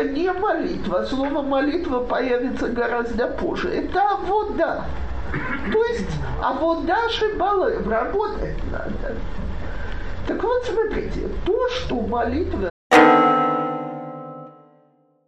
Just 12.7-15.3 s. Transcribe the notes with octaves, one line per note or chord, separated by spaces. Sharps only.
D3 D#3 B3 C4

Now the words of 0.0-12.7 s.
не молитва. Слово молитва появится гораздо позже. Это вода. То есть, а вода шибалев, работать надо. Так вот, смотрите, то, что молитва–